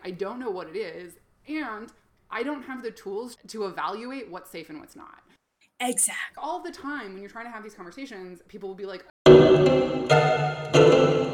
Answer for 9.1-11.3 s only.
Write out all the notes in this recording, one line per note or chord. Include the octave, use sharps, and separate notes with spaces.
B2 D#3 F#3 D4
C4
A#4 D#5 F5 F#5 A5
E3 D4 F4 A4 B4
C4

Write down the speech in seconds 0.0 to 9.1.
I don't know what it is. And I don't have the tools to evaluate what's safe and what's not exactly all the time when you're trying to have these conversations, people will be like,